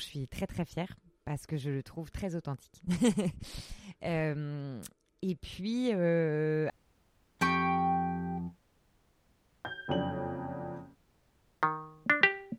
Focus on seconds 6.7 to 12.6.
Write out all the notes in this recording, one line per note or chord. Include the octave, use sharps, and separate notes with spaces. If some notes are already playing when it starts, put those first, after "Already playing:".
F2 G4 G5 C#6
G6
F#1 F2 F#3 C#4 D4 F#7
D#3
D4
G4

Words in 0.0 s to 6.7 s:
je suis très très fière parce que je le trouve très authentique. euh, Et puis euh,